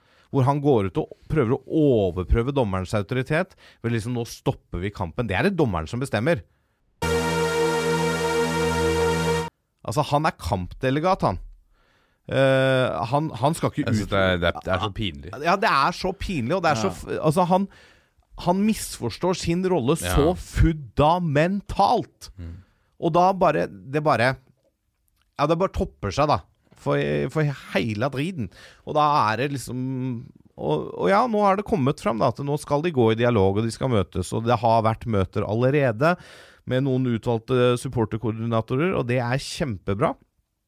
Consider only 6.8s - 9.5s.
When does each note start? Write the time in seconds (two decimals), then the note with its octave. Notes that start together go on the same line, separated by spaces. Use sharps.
7.02 E2 A#4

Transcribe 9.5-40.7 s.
Altså, han er kampdelegat, han. Uh, han, han skal ikke ut det, det, det er så pinlig. Ja, det er så pinlig, og det er så Altså, han, han misforstår sin rolle Ja. så fundamentalt. Og da bare Det bare Ja, det bare topper seg, da. For, for hele driten. Og da er det liksom og, og ja, nå har det kommet fram da, at nå skal de gå i dialog, og de skal møtes. Og det har vært møter allerede med noen utvalgte supporterkoordinatorer, og det er kjempebra.